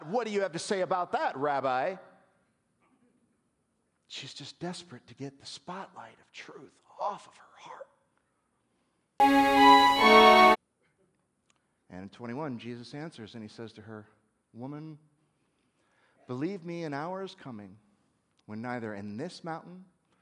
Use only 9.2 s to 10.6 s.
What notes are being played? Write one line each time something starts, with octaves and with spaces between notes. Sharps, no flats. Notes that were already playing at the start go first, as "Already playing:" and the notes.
Already playing: C#4 G#4
B5
A3 D#4 F#4 A4 C#6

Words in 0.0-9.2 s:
What do you have to say about that, Rabbi? She's just desperate to get the spotlight of truth off of her heart.